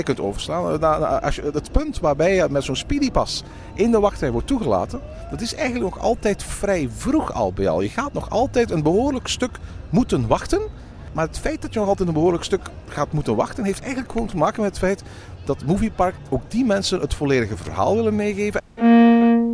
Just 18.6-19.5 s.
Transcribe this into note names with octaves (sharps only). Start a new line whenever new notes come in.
A#3